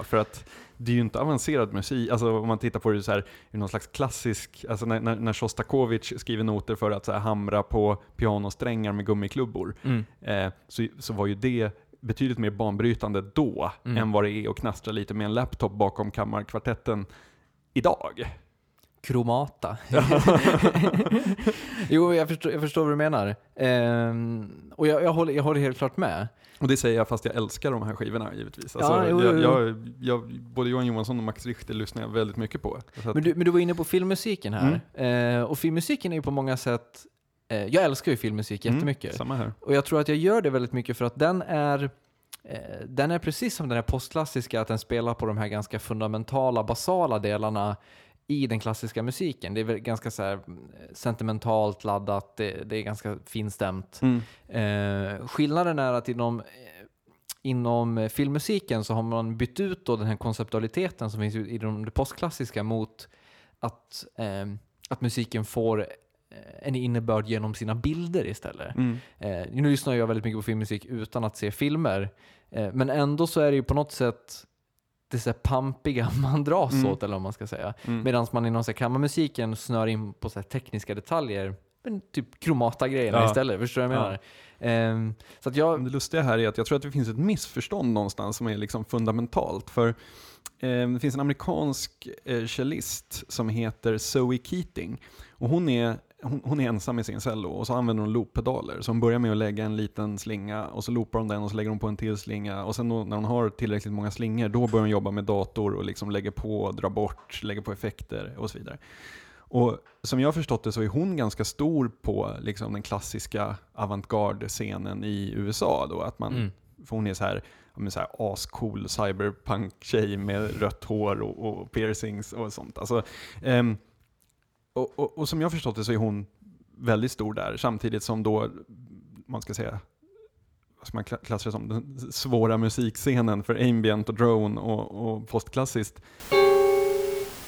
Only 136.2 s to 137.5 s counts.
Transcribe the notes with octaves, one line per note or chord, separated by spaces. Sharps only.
G4 G#4 C#5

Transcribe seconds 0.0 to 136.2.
För att det är ju inte avancerad musik. Alltså om man tittar på det så här, i någon slags klassisk, alltså när, när, när skriver noter för att så här, hamra på pianosträngar med gummiklubbor, Mm. eh, så, så var ju det betydligt mer banbrytande då Mm. än vad det är att knastra lite med en laptop bakom kammarkvartetten idag. Kromata. jo, jag förstår, jag förstår vad du menar. Ehm, och jag, jag, håller, jag håller helt klart med. Och det säger jag fast jag älskar de här skivorna givetvis. Ja, Alltså, jo, jo, jo. jag, jag, både Johan Johansson och Max Richter lyssnar jag väldigt mycket på. Men du, men du var inne på filmmusiken här. Mm. Eh, och filmmusiken är ju på många sätt... Eh, jag älskar ju filmmusik mm, jättemycket. Samma här. Och jag tror att jag gör det väldigt mycket för att den är... Eh, den är precis som den här postklassiska, att den spelar på de här ganska fundamentala, basala delarna i den klassiska musiken. Det är väl ganska så mm, sentimentalt laddat, det, det är ganska finstämt. Mm. Eh, skillnaden är att inom, eh, inom eh, filmmusiken så har man bytt ut då den här konceptualiteten som finns i de det postklassiska mot att, eh, att musiken får eh, en innebörd genom sina bilder istället. Mm. Eh, nu lyssnar jag väldigt mycket på filmmusik utan att se filmer, eh, men ändå så är det ju på något sätt det så här pampiga man dras Mm. åt, eller vad man ska säga. Mm. Medan man inom så här kammarmusiken snör in på så tekniska detaljer, men typ kromata-grejerna Ja. istället. Förstår du vad jag Ja. menar? Ehm, så att jag... Det lustiga här är att jag tror att det finns ett missförstånd någonstans som är liksom fundamentalt. För eh, det finns en amerikansk eh, cellist som heter Zoe Keating. Och hon är, hon, hon är ensam i sin cello och så använder hon looppedaler. Så hon börjar med att lägga en liten slinga och så loopar hon den och så lägger hon på en till slinga. Och sen då, när hon har tillräckligt många slingor då börjar hon jobba med dator och liksom lägger på, drar bort, lägger på effekter och så vidare. Och som jag har förstått det så är hon ganska stor på liksom den klassiska avantgarde-scenen i USA. Då, att man, Mm. För hon är så här, men så här ascool cyberpunk-tjej med rött hår och, och piercings och sånt. Alltså, ehm, och, och, och som jag förstått det så är hon väldigt stor där, samtidigt som då, man ska säga, vad ska man kla- klassa det som, den svåra musikscenen för ambient och drone och, och postklassiskt,